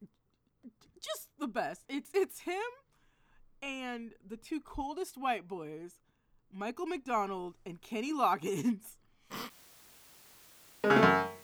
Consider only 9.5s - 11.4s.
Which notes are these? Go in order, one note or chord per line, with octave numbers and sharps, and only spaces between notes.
G#3
C#3
A3
F#2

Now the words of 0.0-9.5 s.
just the best. It's it's him and the two coldest white boys, Michael McDonald and Kenny Loggins.